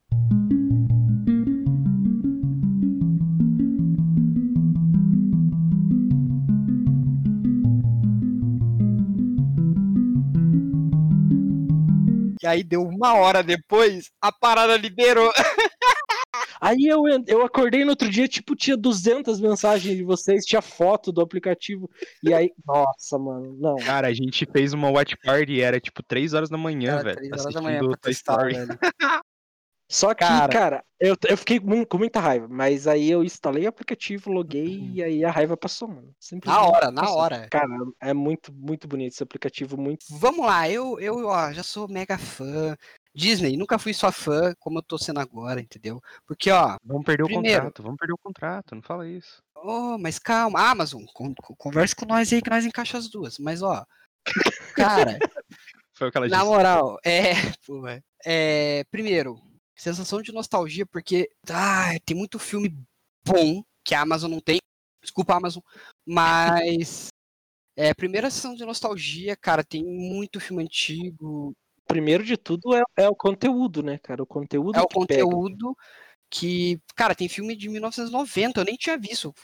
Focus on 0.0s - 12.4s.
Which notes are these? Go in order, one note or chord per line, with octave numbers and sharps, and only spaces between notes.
A#2
G#3
C#4
A#2
A#2
G#3
A#3
C#4
C#3
G3
A#3
C#4
C#3
G3
C#4
E3
E3
A#3
C#4
E3
E3
A#3
B3
E3
E3
G3
B3
E3
E3
G3
B3
C#3
C#3
G#3
B3
C#3
C#3
G#3
B3
A#2
A#2
G#3
B3
A#2
A#2
G#3
G3
B3
C#3
E3
G3
B3
C#3
E3
C#4
D#3
D#3
G3
C#4
D#3
D#3
G3
A#3